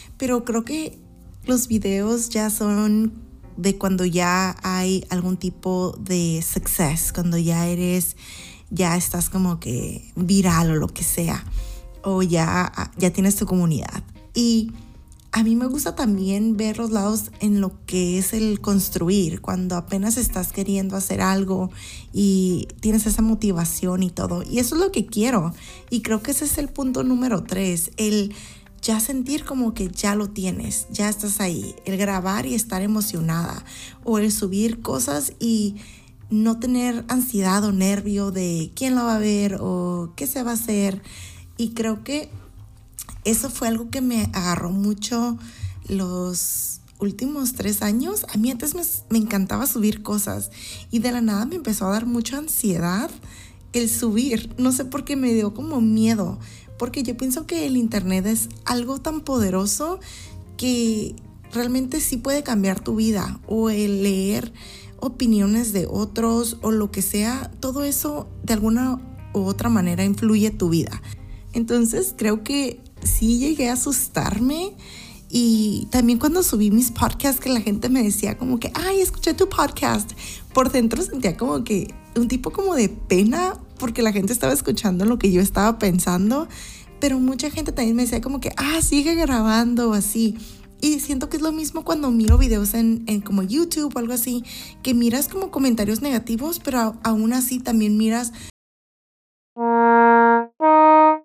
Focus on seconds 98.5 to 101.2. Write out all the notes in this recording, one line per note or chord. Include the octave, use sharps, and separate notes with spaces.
A#3
D#4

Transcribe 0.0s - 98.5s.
pero creo que los videos ya son de cuando ya hay algún tipo de success, cuando ya eres, ya estás como que viral o lo que sea, o ya, ya tienes tu comunidad. Y a mí me gusta también ver los lados en lo que es el construir, cuando apenas estás queriendo hacer algo y tienes esa motivación y todo. Y eso es lo que quiero. Y creo que ese es el punto número tres, el ya sentir como que ya lo tienes, ya estás ahí, el grabar y estar emocionada, o el subir cosas y no tener ansiedad o nervio de quién lo va a ver o qué se va a hacer. Y creo que eso fue algo que me agarró mucho los últimos tres años. A mí antes me, me encantaba subir cosas y de la nada me empezó a dar mucha ansiedad el subir. No sé por qué me dio como miedo porque yo pienso que el Internet es algo tan poderoso que realmente sí puede cambiar tu vida o el leer opiniones de otros o lo que sea, todo eso de alguna u otra manera influye tu vida. Entonces creo que sí llegué a asustarme y también cuando subí mis podcasts que la gente me decía como que, ay, escuché tu podcast, por dentro sentía como que un tipo como de pena porque la gente estaba escuchando lo que yo estaba pensando, pero mucha gente también me decía como que, ah, sigue grabando así. Y siento que es lo mismo cuando miro videos en, en, como YouTube o algo así, que miras como comentarios negativos, pero aún así también miras